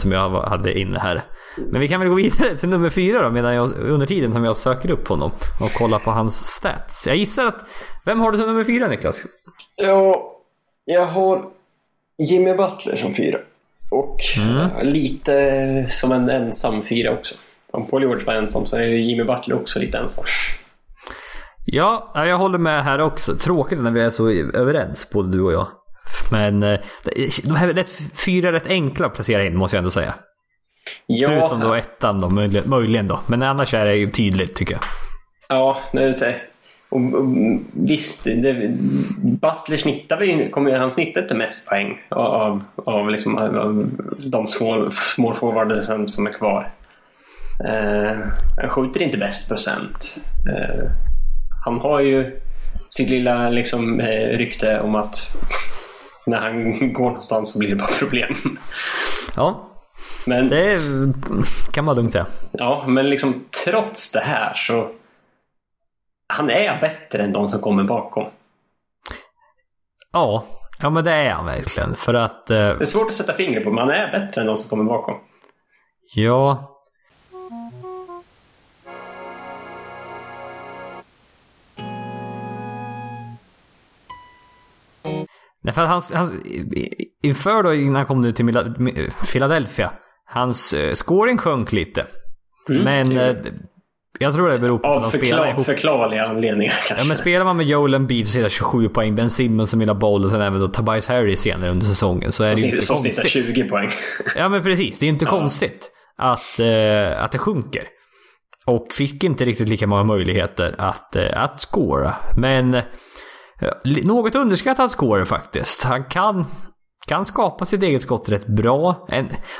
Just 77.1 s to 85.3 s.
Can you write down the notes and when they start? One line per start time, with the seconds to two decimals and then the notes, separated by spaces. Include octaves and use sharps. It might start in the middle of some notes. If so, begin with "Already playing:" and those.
77.32 F#4
77.50 A#3
77.70 B2
77.83 F#4
78.08 F4
78.86 F#2 B2 F#3 F4 G#4 C#5
81.79 A#2 F#3 G#3 B3 F#4 G#4 G#5
84.10 B5
85.05 D#3 F#3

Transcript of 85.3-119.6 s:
Nej, för att hans, hans, inför då innan han kom nu till Philadelphia. Hans uh, scoring sjönk lite. Mm, men jag tror det beror på att de spelar ihop. förklarliga anledningar kanske. Ja men spelar man med Joel Embiid så 27 poäng, Ben Simmons och Milla Bowl och sen även då Tobias Harris senare under säsongen så är så det ju inte som konstigt. 20 poäng. ja men precis, det är inte ja. konstigt att, uh, att det sjunker. Och fick inte riktigt lika många möjligheter att, uh, att scora. Men uh, något underskattad scorer faktiskt. Han kan, kan skapa sitt eget skott rätt bra. En